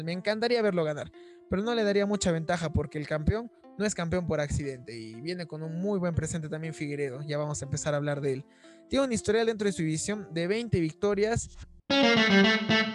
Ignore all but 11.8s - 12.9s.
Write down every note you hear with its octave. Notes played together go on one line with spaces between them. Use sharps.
C#4
A#3
A3
G3
A3
A3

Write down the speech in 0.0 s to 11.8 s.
Me encantaría verlo ganar, pero no le daría mucha ventaja porque el campeón no es campeón por accidente y viene con un muy buen presente también Figueredo. Ya vamos a empezar a hablar de él. Tiene un historial dentro de su división de 20 victorias,